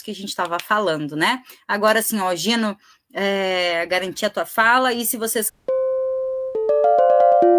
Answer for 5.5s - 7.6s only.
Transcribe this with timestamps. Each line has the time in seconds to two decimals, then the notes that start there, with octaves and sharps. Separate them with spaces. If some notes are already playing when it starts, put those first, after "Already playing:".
5.68 C5
6.55 A4
6.69 D5
6.84 F5
6.99 C5
7.10 D5
7.20 F5
7.32 D5
7.42 F4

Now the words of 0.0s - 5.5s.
que a gente estava falando, né? Agora, assim, ó, Gino, é, garantir a tua fala, e se vocês